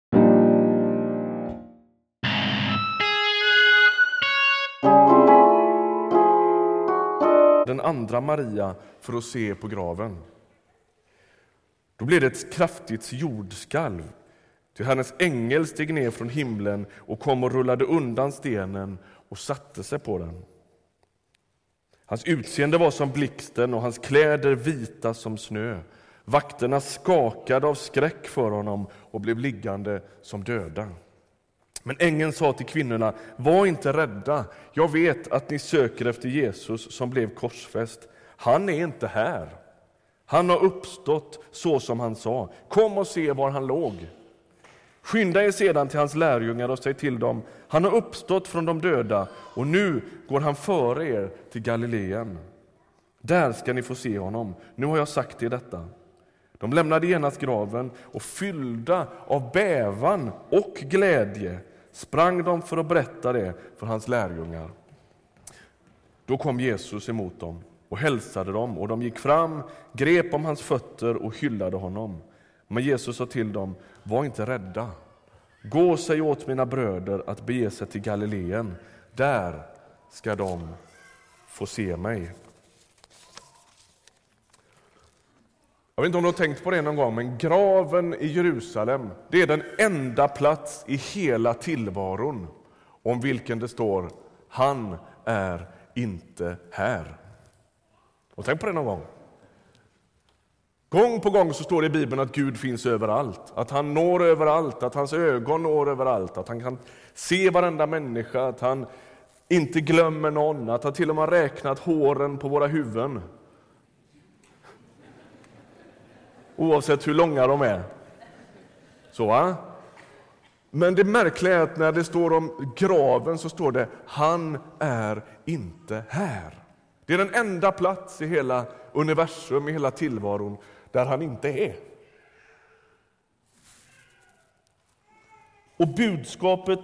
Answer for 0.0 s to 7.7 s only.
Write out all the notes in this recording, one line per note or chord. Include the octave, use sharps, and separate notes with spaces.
A#2 F3 G3 D4 D#4
C2 G#2
E6
G#4
F#6
C#5
C#3 G3 G#4
C4 E4 F4 C5
A3 A4 G#5 B5
F3 E4 G#4
F#4
D4 F4 A4 D#5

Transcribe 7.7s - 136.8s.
den andra Maria för att se på graven. Då blev det ett kraftigt jordskalv Ty Herrens ängel steg ner från himlen och kom och rullade undan stenen och satte sig på den. Hans utseende var som blixten och hans kläder vita som snö. Vakterna skakade av skräck för honom och blev liggande som döda. Men ängeln sa till kvinnorna, var inte rädda. Jag vet att ni söker efter Jesus som blev korsfäst. Han är inte här. Han har uppstått så som han sa. Kom och se var han låg. Skynda er sedan till hans lärjungar och säg till dem, han har uppstått från de döda och nu går han före er till Galileen. Där ska ni få se honom, nu har jag sagt er detta. De lämnade genast graven och fyllda av bävan och glädje sprang de för att berätta det för hans lärjungar. Då kom Jesus emot dem och hälsade dem och de gick fram, grep om hans fötter och hyllade honom. Men Jesus sa till dem, var inte rädda. Gå och säg åt mina bröder att bege sig till Galileen. Där ska de få se mig. Jag vet inte om du har tänkt på det någon gång, men graven i Jerusalem, det är den enda plats i hela tillvaron om vilken det står Han är inte här. Och tänk på det någon gång. Gång på gång så står det i Bibeln att Gud finns överallt, att han når överallt, att hans ögon når överallt, att han kan se varenda människa, att han inte glömmer någon, att han till och med har räknat håren på våra huvuden. Oavsett hur långa de är. Så va? Men det märkliga är att när det står om graven så står det Han är inte här. Det är den enda plats i hela universum, i hela tillvaron där han inte är. Och budskapet